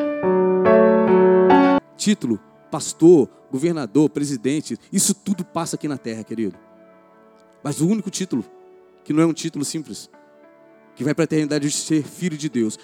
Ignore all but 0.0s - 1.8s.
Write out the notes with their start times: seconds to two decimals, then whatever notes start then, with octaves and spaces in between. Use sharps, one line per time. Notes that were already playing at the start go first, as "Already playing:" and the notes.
Already playing: D4 D5
0.23 F#3
0.65 A3 C#5 E5
1.08 F#3
1.50 C#4 F#5 A5